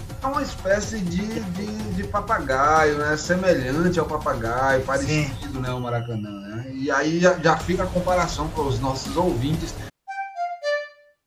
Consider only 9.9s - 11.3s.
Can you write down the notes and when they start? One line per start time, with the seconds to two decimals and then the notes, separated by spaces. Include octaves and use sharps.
10.08 G5
10.35 F5
10.62 D5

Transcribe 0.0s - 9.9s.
é uma espécie de, de, de, papagaio, né? Semelhante ao papagaio, parecido, Sim. né? O Maracanã, né? E aí já, já fica a comparação para os nossos ouvintes.